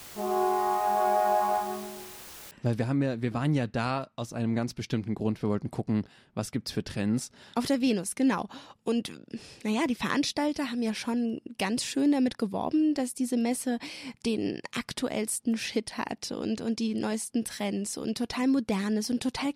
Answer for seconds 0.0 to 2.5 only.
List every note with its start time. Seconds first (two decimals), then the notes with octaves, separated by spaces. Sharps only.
0.18 G#3 F#4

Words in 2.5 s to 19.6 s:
Weil wir haben ja, wir waren ja da aus einem ganz bestimmten Grund. Wir wollten gucken, was gibt's für Trends. Auf der Venus, genau. Und naja, die Veranstalter haben ja schon ganz schön damit geworben, dass diese Messe den aktuellsten Shit hat und, und die neuesten Trends und total modern ist und total